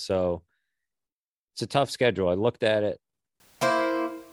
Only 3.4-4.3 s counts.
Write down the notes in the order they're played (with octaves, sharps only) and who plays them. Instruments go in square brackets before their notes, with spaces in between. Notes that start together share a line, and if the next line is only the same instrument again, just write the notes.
[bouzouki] A#3 E4 C5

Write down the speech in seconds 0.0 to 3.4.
So it's a tough schedule. I looked at it